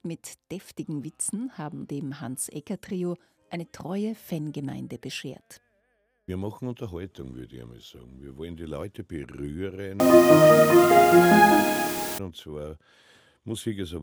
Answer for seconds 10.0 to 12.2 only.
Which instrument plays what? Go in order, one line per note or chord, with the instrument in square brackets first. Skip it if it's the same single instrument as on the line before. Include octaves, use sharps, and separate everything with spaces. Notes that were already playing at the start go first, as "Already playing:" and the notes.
Already playing: [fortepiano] A#2 C4 [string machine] D#5
[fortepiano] F4
D#3
A#3
[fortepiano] F4 [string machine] F5
[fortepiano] G#4
[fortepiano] F3 [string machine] G#5
[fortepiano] G#3
D#4